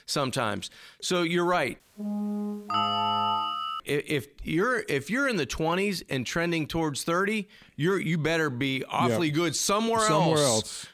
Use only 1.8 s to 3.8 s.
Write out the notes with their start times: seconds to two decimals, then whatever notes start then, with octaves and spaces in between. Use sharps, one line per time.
1.98 G#3
2.70 G#2 F5 A5 D#6 E6